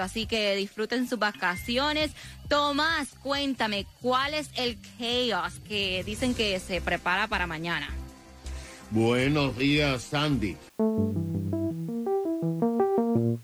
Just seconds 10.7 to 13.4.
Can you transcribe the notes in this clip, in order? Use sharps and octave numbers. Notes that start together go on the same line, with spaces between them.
A3
G2
E3
G2
E4
E3
A#3
G4
E4
E3
A#3
G4
A#3
A#2